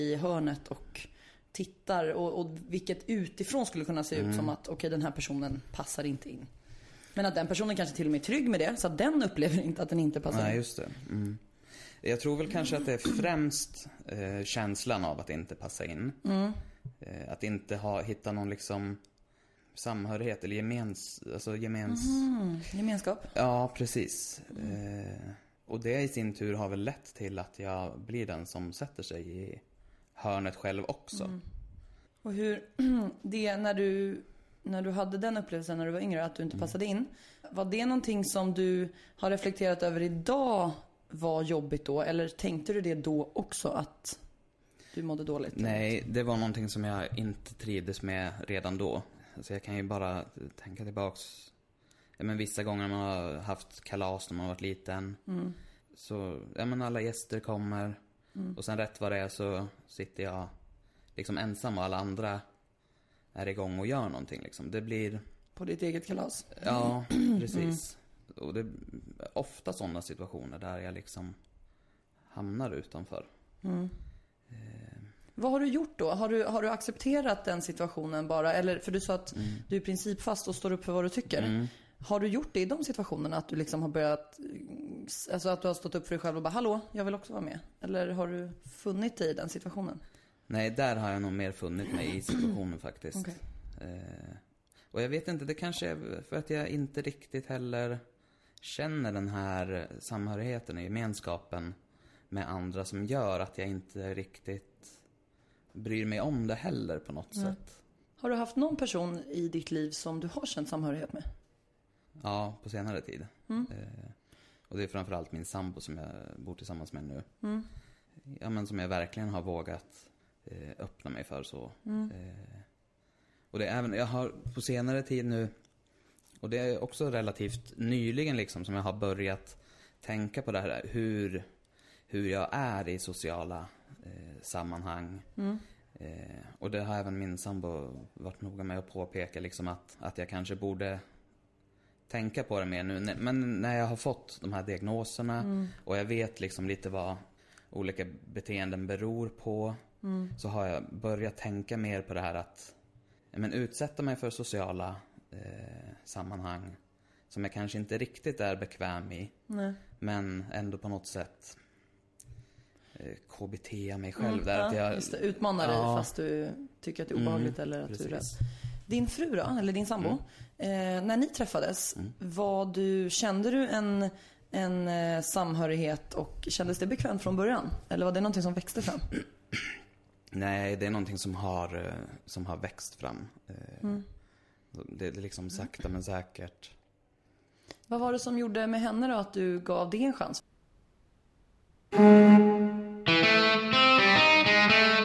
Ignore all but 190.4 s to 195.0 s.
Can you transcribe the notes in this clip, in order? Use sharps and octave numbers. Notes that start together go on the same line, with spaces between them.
G#3
E3
A3
C4
G3
D#4
G#3
A3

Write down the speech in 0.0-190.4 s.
i hörnet och tittar och, och vilket utifrån skulle kunna se ut som att okej den här personen passar inte in. Men att den personen kanske till och med är trygg med det så att den upplever inte att den inte passar Nej, in. just det. Mm. Jag tror väl kanske att det är främst eh, känslan av att inte passa in. Eh, att inte ha, hitta någon liksom samhörighet eller gemens, alltså gemens... Gemenskap. Ja, precis. Eh, och det i sin tur har väl lett till att jag blir den som sätter sig i hörnet själv också. Och hur det när du, när du hade den upplevelsen när du var yngre att du inte passade in. Var det någonting som du har reflekterat över idag var jobbigt då? Eller tänkte du det då också att du mådde dåligt? Nej, det var någonting som jag inte trivdes med redan då. Alltså jag kan ju bara tänka tillbaks. Ja, men vissa gånger man har haft kalas när man har varit liten. Så, ja men alla gäster kommer. Och sen rätt vad det är så sitter jag liksom ensam och alla andra är igång och gör någonting liksom. Det blir, På ditt eget kalas? ja precis. Och det är ofta sådana situationer där jag liksom hamnar utanför. Vad har du gjort då? Har du, har du accepterat den situationen bara? Eller, för du sa att du är principfast och står upp för vad du tycker. Har du gjort det i de situationerna? Att du liksom har börjat, alltså att du har stått upp för dig själv och bara hallå, jag vill också vara med? Eller har du funnit dig i den situationen? Nej, där har jag nog mer funnit mig i situationen faktiskt. Okej. Eh, och jag vet inte, det kanske är för att jag inte riktigt heller känner den här samhörigheten och gemenskapen med andra som gör att jag inte riktigt bryr mig om det heller på något sätt. Har du haft någon person i ditt liv som du har känt samhörighet med? Ja, på senare tid. Eh, och det är framförallt min sambo som jag bor tillsammans med nu. Ja, men som jag verkligen har vågat eh, öppna mig för så. Eh, och det är även, jag har på senare tid nu, och det är också relativt nyligen liksom som jag har börjat tänka på det här hur, hur jag är i sociala eh, sammanhang. Eh, och det har även min sambo varit noga med att påpeka liksom att, att jag kanske borde tänka på det mer nu. Men när jag har fått de här diagnoserna och jag vet liksom lite vad olika beteenden beror på. Så har jag börjat tänka mer på det här att men utsätta mig för sociala eh, sammanhang som jag kanske inte riktigt är bekväm i. Nej. Men ändå på något sätt eh, KBT mig själv där. ja, att jag, just det, utmana dig Ja. fast du tycker att det är obehagligt eller att du är rädd. Din fru då, eller din sambo. Eh, när ni träffades, var du, kände du en, en eh, samhörighet och kändes det bekvämt från början? Eller var det någonting som växte fram? Nej, det är någonting som har, eh, som har växt fram. Eh, Det det är liksom sakta men säkert. Vad var det som gjorde med henne då att du gav det en chans?